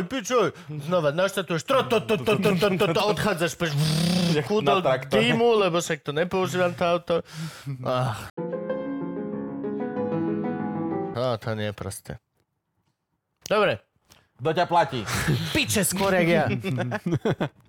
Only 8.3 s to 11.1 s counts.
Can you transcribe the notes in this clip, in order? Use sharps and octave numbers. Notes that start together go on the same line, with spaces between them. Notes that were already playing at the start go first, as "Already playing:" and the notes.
F3 B4
G#3 C5
C#2 C5
C#3
F3
G#3
C#2
C#3
G#3
B3
G#2 B4
E3
G#3
B3
G#2
E3
F#3 G4